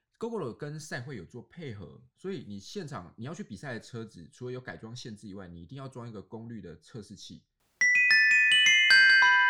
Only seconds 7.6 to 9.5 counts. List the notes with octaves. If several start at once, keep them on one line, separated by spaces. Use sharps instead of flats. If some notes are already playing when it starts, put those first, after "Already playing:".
B6
D#7
A6
D#7
F#7
C7
G6
G6
B5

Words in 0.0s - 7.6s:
Gogoro 跟赛会有做配合，所以你现场你要去比赛的车子，除了有改装限制以外，你一定要装一个功率的测试器，